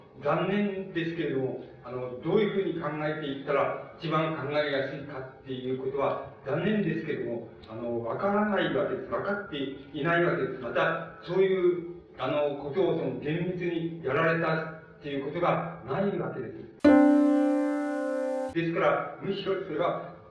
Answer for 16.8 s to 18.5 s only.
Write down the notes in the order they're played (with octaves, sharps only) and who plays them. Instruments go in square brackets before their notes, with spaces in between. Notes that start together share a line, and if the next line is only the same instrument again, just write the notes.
[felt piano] C4 D4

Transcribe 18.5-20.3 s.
ですから、むしろそれは、